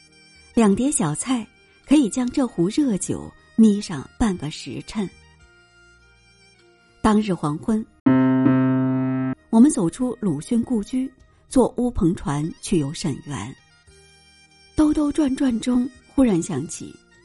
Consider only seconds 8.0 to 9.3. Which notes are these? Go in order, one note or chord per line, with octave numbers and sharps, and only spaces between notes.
C3
C3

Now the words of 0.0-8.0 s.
两碟小菜可以将这壶热酒眯上半个时辰。当日黄昏，